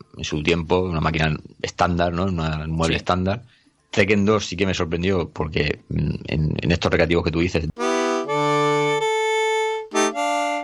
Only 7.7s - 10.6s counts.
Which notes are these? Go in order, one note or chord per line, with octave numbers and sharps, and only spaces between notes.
B3 E4 G4
D3 A4 D5
A4
A3 D#4 G4
D4 F5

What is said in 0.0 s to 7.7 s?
en su tiempo, una máquina estándar, ¿no? Una- un mueble Sí. estándar. Tekken 2 sí que me sorprendió porque mm, en, en estos recreativos que tú dices